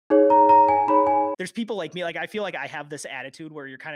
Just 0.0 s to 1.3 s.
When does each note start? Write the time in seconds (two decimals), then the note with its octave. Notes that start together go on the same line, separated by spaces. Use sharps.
0.10 D#4 G#4 C#5
0.30 A#5
0.49 A#5
0.69 G#5
0.88 D#4 G#4 C#5 B5
1.07 G#5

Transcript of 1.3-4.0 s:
There's people like me like I feel like I have this attitude where you're kind